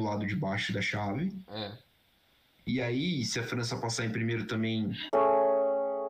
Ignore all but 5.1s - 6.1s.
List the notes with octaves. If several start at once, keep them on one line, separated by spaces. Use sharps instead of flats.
A3 C#4 G#4 G5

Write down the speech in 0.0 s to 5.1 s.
lado de baixo da chave. É. E aí, se a França passar em primeiro também,